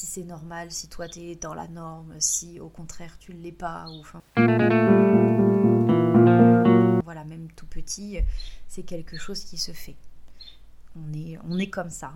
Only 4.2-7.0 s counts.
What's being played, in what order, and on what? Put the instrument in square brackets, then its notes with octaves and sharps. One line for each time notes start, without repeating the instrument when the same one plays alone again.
[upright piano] A#2 [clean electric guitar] A#3
[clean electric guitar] A3
[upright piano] A#2 [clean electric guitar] G#3
[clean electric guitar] A3
[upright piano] G3
A#2
G3
A#2
[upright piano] A#2 [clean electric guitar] E3
[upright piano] A#2
[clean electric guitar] F3
[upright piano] A#3
[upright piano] A#2 [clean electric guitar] F#3